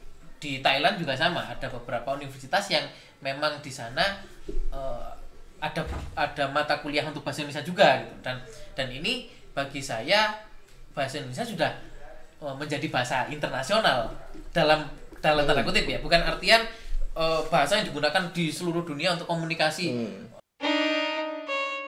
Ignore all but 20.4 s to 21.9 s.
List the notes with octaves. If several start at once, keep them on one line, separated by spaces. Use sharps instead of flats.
D4 D#4
C#5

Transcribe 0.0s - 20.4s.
di Thailand juga sama. Ada beberapa universitas yang memang di sana eh, ada ada mata kuliah untuk bahasa Indonesia juga gitu. Dan dan ini bagi saya bahasa Indonesia sudah eh, menjadi bahasa internasional dalam dalam tanda kutip ya. Bukan artian eh, bahasa yang digunakan di seluruh dunia untuk komunikasi Hmm.